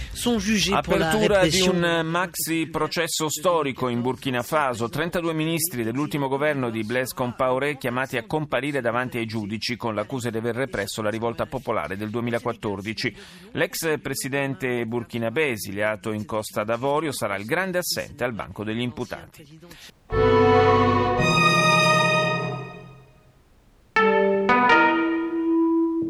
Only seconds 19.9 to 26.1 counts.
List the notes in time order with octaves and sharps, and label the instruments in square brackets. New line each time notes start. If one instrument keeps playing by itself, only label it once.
[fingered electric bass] G1 C3 [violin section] B3 F#4 [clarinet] A4
[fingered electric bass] C3 E3 F3 [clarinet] D#5 [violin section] A#5 D#6
[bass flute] G3 [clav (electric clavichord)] A4
[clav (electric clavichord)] B3
[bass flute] E4 [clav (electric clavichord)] A#4 D#5
[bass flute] E4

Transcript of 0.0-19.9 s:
sont jugés pour la Apertura di répression. un maxi processo storico in Burkina Faso. 32 ministri dell'ultimo governo di Blaise Compaoré chiamati a comparire davanti ai giudici con l'accusa di aver represso la rivolta popolare del 2014. L'ex presidente burkinabè, esiliato in Costa d'Avorio, sarà il grande assente al banco degli imputati.